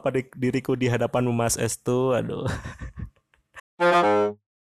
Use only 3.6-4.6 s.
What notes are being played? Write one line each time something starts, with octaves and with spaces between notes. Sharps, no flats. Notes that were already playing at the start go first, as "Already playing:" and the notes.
F3
F3
G#2